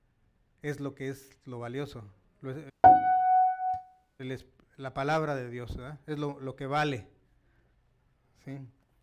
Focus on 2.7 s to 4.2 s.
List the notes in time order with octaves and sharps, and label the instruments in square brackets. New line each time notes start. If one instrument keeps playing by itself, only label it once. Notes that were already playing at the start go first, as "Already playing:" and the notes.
[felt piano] F#5